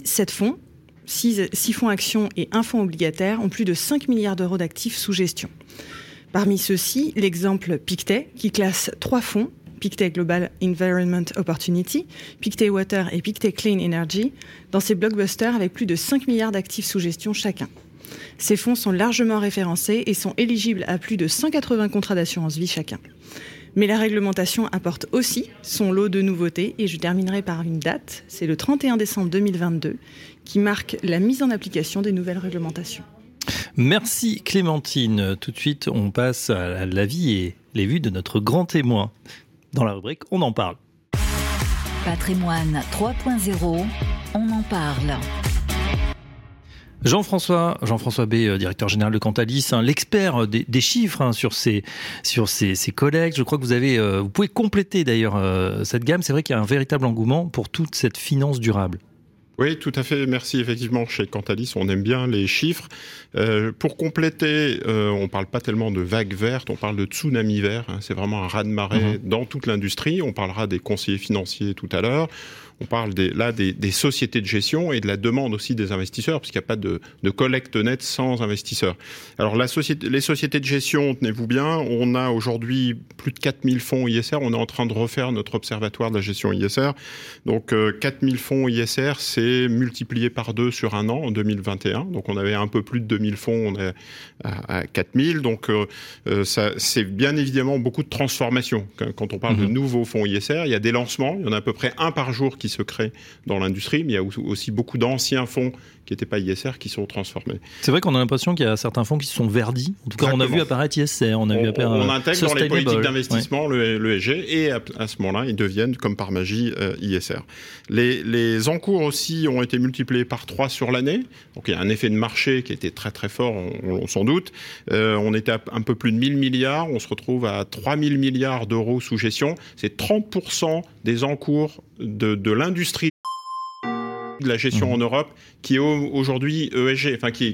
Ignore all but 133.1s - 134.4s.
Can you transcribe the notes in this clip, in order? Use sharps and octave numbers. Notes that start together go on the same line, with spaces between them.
C6
A#2 G4 F#5